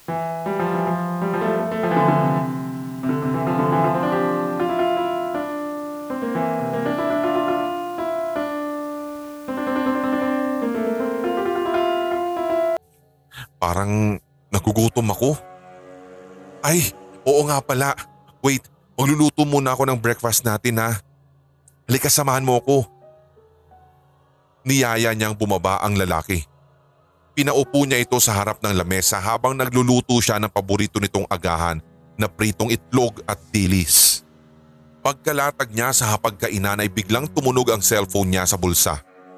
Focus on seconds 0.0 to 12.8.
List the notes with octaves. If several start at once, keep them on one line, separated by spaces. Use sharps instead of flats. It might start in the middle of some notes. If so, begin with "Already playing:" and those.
E3
G3
F3
E3
F3
G3
F3
A3
G3
A3
A3
F3
E3
D3
D3
C3
C3
D3
C3
E3
F3
D3
E3
F3
C4
D4
G4
F4
E4
F4
E4
D4
C4
A#3
E3
C3
A#3
D4
E4
D4
F4
F4
F4
E4
D4
C4
D4
C4
D4
C4
D4
C4
D4
C4
A#3
A3
A#3
C4
F4
G4
F4
F4
E4
F4
F4
E4
E4